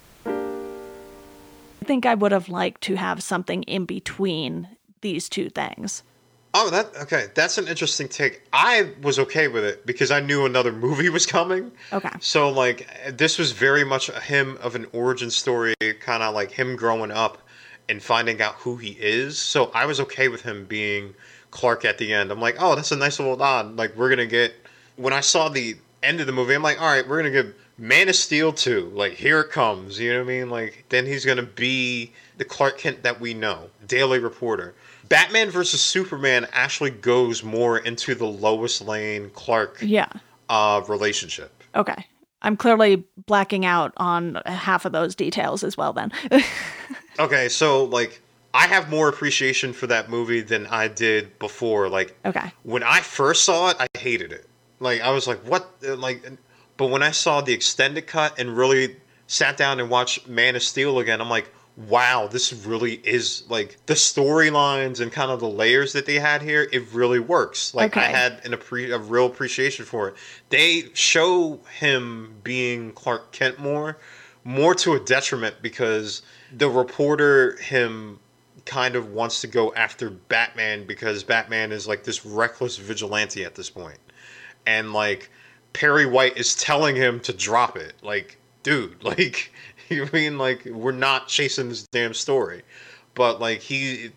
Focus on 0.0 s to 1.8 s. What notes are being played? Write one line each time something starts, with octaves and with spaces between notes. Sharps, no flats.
A#3 D4 G4